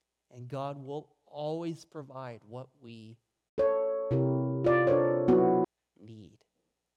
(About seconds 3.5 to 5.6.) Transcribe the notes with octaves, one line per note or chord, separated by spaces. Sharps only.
A4 C#5
C3 E4 G4 A#4
F4 D5
D4 A4 A#4 C5 C#5
F#3 B3 E4 F#4